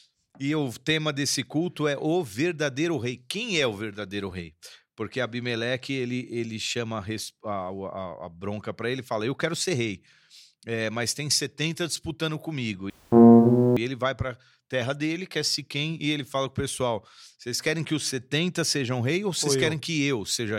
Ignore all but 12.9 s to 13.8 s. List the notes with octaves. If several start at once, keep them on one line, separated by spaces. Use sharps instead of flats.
A#2
B2